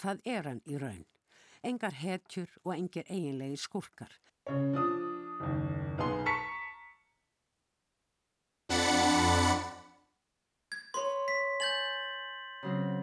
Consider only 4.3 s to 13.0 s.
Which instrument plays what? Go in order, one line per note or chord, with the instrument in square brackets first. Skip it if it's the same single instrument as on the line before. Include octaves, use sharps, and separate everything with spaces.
[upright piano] C#3 C#5
F3 D4 D#6
F#1 D#2
B1 B3 G#4 C6
A5 A#5 C#6 B6 C#7
[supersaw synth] F2 D4 F#5 B5 A6 C#7
[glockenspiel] G#6
[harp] B4 C#5 [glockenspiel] C6
[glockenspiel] B6
[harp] G#5 [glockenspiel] G6 A6 F#7
[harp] C#3 F#3 C4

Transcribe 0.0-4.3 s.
það er hann í raun. Engar hetjur og engir eiginlegir skurkar